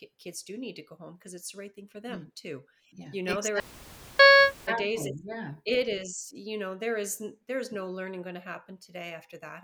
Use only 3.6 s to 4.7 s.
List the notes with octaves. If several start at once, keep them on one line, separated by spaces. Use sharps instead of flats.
C#5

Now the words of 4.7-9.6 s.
there are days yeah. it is you know there is there's no learning going to happen today after that